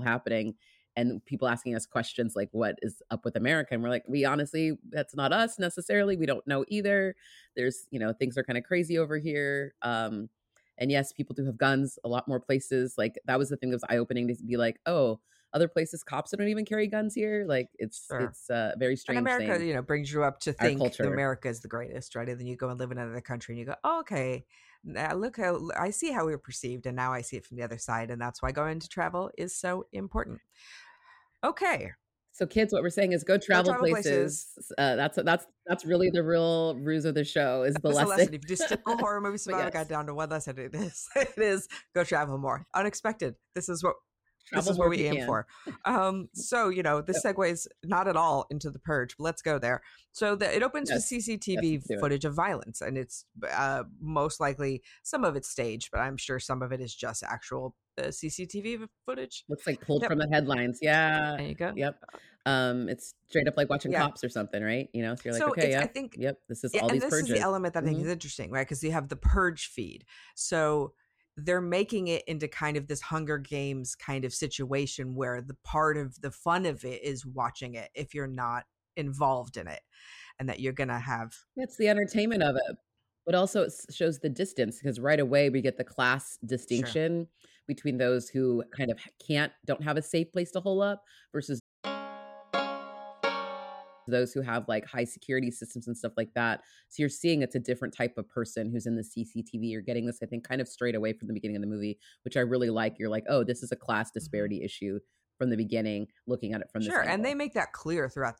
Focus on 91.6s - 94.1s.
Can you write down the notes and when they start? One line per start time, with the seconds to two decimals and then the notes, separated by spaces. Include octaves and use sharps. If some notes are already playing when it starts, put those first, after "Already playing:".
91.84 G#3 C#4
92.53 G#3 C#4 C#5 F5
93.23 G3 C#4 A#4 C#5